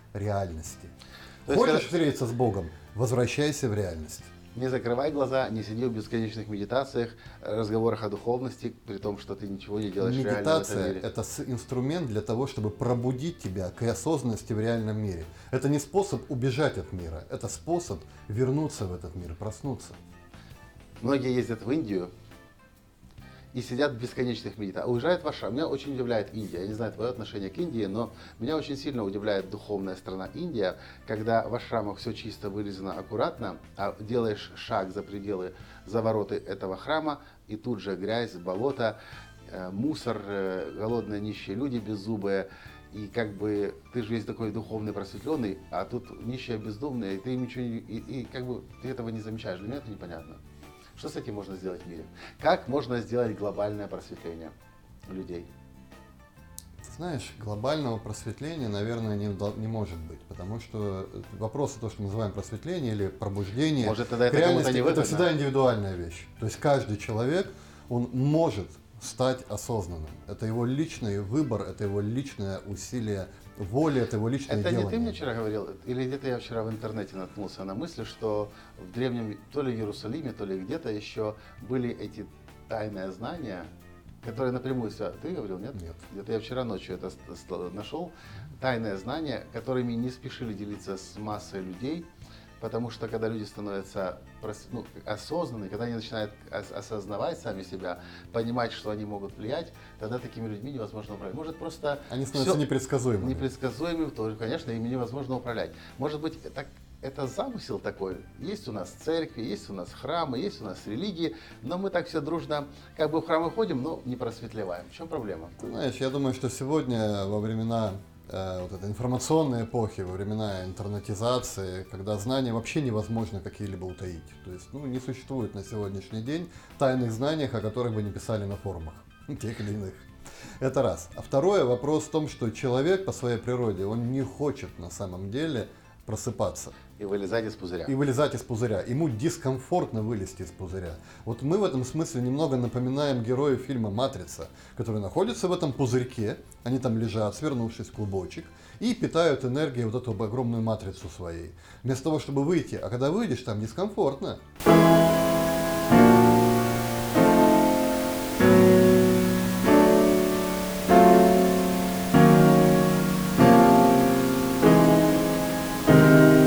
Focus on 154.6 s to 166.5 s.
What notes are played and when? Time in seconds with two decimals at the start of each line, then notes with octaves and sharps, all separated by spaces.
154.66 E3 G#3 C4 E4 G#4
155.90 A#2 F3 A#3 D4 F#4
157.15 F3 A3 C4 D#4
158.39 A2 F#3 B3
159.64 F#3 A3 D4
160.89 F#3 A3 C4 F4
162.14 D#3 F#3 A#3 C#4
163.38 C3 F3 A#3 C#4
164.62 E3 G#3 C4 D#4 G#4
165.87 C3 D#3 G#3 C4 D#4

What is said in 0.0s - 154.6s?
реальности. Хочешь встретиться с Богом? Возвращайся в реальность. Не закрывай глаза, не сиди в бесконечных медитациях, разговорах о духовности, при том, что ты ничего не делаешь Медитация это инструмент для того, чтобы пробудить тебя к осознанности в реальном мире. Это не способ убежать от мира, это способ вернуться в этот мир, проснуться. Многие ездят в Индию, и сидят в бесконечных медитациях. Уезжает в Ашрам. Меня очень удивляет Индия. Я не знаю твое отношение к Индии, но меня очень сильно удивляет духовная страна Индия, когда в Ашрамах все чисто вырезано аккуратно, а делаешь шаг за пределы, за вороты этого храма, и тут же грязь, болото, э, мусор, э, голодные нищие люди беззубые, и как бы ты же весь такой духовный, просветленный, а тут нищие бездомные, и ты ничего не, и, и как бы ты этого не замечаешь. Для меня это непонятно. Что с этим можно сделать в мире? Как можно сделать глобальное просветление людей? Знаешь, глобального просветления, наверное, не, не может быть, потому что вопрос то, что мы называем просветление или пробуждение, может, тогда это, реальности, не это всегда индивидуальная вещь. То есть каждый человек, он может стать осознанным. Это его личный выбор, это его личное усилие воли, это его личное Это делание. не ты мне вчера говорил, или где-то я вчера в интернете наткнулся на мысль, что в древнем, то ли в Иерусалиме, то ли где-то еще были эти тайные знания, которые напрямую связаны. Ты говорил, нет? Нет. Где-то я вчера ночью это нашел. Тайные знания, которыми не спешили делиться с массой людей, Потому что когда люди становятся ну, осознанны, когда они начинают осознавать сами себя, понимать, что они могут влиять, тогда такими людьми невозможно управлять. Может просто... Они становятся все непредсказуемыми. Непредсказуемыми, тоже, конечно, ими невозможно управлять. Может быть, так, это замысел такой. Есть у нас церкви, есть у нас храмы, есть у нас религии, но мы так все дружно как бы в храмы ходим, но не просветлеваем. В чем проблема? Ты знаешь, я думаю, что сегодня во времена вот этой информационной эпохи, во времена интернетизации, когда знания вообще невозможно какие-либо утаить. То есть ну, не существует на сегодняшний день тайных знаний, о которых бы не писали на форумах, тех или иных. Это раз. А второе, вопрос в том, что человек по своей природе, он не хочет на самом деле просыпаться. И вылезать из пузыря. И вылезать из пузыря. Ему дискомфортно вылезти из пузыря. Вот мы в этом смысле немного напоминаем героев фильма «Матрица», которые находятся в этом пузырьке, они там лежат, свернувшись в клубочек, и питают энергией вот эту огромную матрицу своей. Вместо того, чтобы выйти. А когда выйдешь, там дискомфортно.